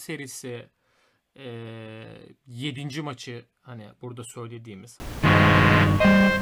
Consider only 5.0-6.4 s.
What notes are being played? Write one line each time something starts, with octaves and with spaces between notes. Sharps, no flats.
G2 B2 D#3 F3 G#3
G3 C5 D#5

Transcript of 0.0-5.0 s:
serisi eee 7. maçı hani burada söylediğimiz